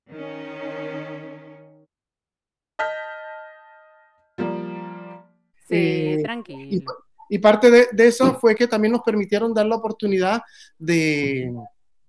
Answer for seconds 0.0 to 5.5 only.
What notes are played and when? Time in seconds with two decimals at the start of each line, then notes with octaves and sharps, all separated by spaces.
0.10 D#3 C#4
2.79 D#5 A5 F6 G6 B6
4.38 F3 G3 A#3 D5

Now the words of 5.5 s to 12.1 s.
Sí, Eh, y, tranquilo. y parte de, de eso fue que también nos permitieron dar la oportunidad de,